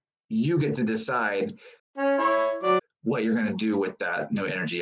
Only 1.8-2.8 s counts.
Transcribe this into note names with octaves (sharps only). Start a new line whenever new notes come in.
C#4
E4 C#5
F#3 D5 D6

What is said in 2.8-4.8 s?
what you're going to do with that new energy.